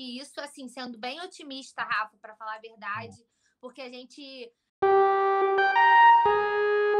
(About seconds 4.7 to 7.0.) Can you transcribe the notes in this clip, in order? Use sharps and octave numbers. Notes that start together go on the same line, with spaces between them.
G4
G5
A#5
G#4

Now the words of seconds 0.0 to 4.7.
E isso, assim, sendo bem otimista, Rafa, para falar a verdade, porque a gente.